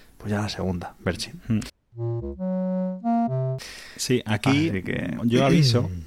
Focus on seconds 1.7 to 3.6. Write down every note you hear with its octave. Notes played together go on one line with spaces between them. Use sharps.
A#2
C#2
F#3
A#3
C3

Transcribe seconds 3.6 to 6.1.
Sí, aquí yo aviso